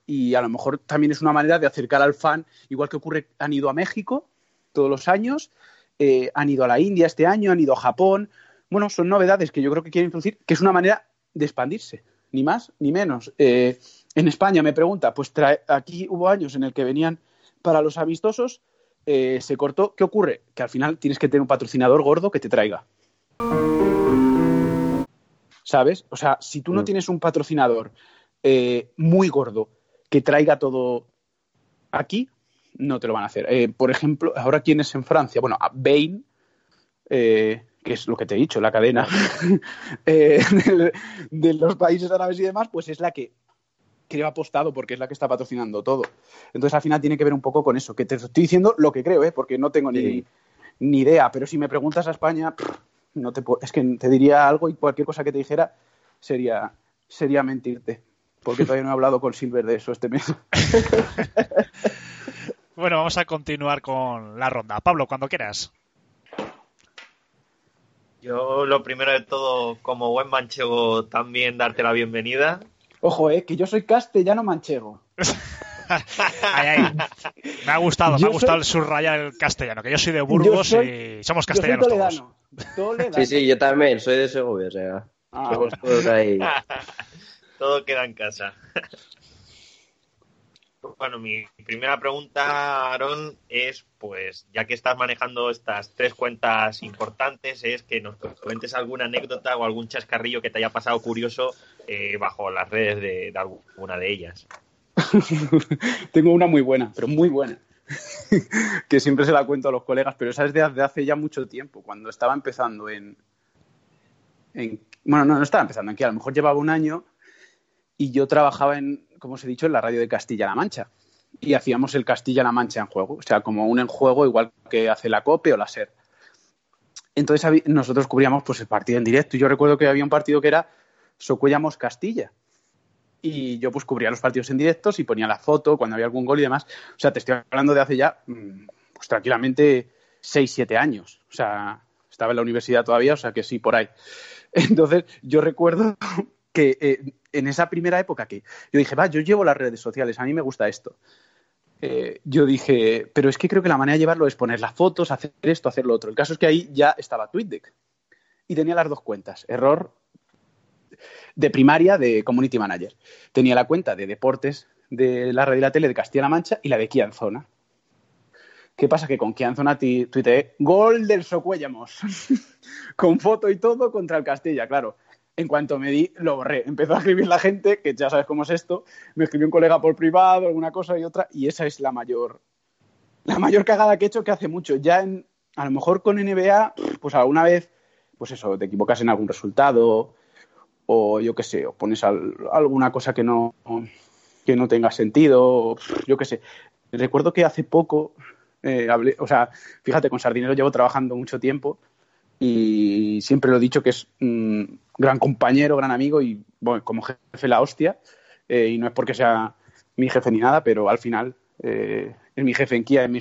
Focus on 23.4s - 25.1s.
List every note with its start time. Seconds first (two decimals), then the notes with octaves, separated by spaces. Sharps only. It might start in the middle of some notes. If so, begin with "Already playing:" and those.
Already playing: A#3 D6
23.51 D#3
23.80 G3
24.07 C3
24.35 E3
24.64 C3
24.91 C#3